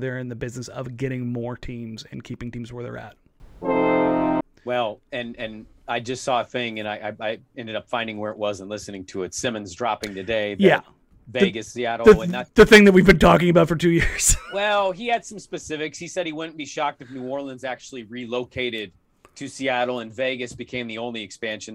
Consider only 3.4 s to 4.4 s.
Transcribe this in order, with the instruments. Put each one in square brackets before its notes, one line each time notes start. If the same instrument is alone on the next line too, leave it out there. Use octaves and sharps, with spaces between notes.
[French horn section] C3 F3 C4 D#4 A4 C5